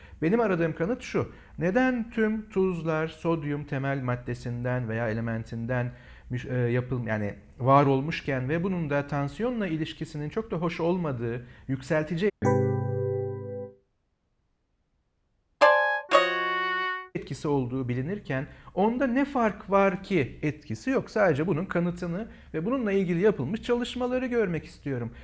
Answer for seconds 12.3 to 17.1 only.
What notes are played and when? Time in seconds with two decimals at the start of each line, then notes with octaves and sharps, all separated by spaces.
12.42 G#2 C3 G4 B4
15.61 C5 D5 G#5 A5
16.11 F3 F#4 C#5 D#5